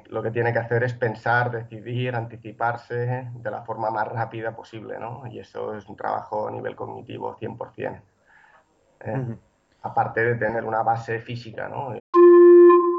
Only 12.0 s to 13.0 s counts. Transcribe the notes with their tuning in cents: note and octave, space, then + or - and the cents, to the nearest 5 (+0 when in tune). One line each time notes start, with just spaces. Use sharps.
F4 +0